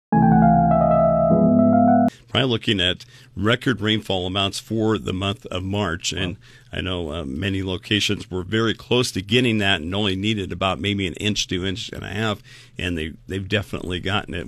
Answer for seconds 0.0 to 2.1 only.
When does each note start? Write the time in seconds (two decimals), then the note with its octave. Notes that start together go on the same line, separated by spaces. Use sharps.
0.12 C#2 C3 E3 A3 G#5
0.22 G5
0.32 F#5
0.42 F5
0.71 E5
0.81 D#5
0.91 E5
1.30 G#2 F3 G#3 B3
1.59 E5
1.73 F5
1.88 F#5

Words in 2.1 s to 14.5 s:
probably looking at record rainfall amounts for the month of March. And I know uh, many locations were very close to getting that and only needed about maybe an inch to inch and a half, and they they've definitely gotten it.